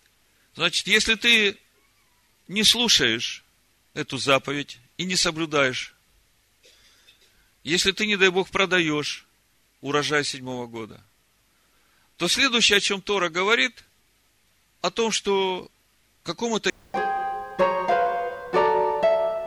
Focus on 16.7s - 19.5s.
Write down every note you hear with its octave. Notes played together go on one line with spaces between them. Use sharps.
G#4 C5 G5
G#4 C5 C#5 A#5
B4 C5 F5
F#4 A4 D5 A#5
E5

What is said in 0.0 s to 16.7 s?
Значит, если ты не слушаешь эту заповедь и не соблюдаешь, если ты, не дай Бог, продаешь урожай седьмого года, то следующее, о чем Тора говорит, о том, что какому-то